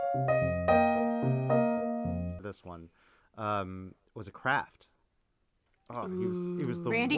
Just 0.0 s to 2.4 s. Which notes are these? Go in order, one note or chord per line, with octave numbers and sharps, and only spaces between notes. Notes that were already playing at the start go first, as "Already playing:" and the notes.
Already playing: C#5 F5
C3
D#5
F2
A#3 D#5 G5
A#3
C3
A#3 D#5
A#3
F2